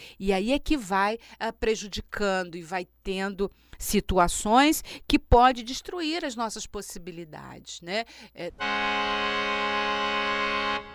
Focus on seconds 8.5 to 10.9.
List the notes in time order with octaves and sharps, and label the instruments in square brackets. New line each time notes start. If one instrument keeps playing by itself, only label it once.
[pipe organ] G#3 C#4 C5 F#5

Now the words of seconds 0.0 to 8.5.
E aí é que vai uh, prejudicando e vai tendo situações que pode destruir as nossas possibilidades, né? É,